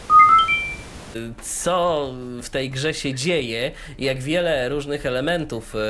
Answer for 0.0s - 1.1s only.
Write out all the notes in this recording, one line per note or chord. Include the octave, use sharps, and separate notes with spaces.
D#6
C7
E6
G7
D7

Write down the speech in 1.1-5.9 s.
co w tej grze się dzieje, jak wiele różnych elementów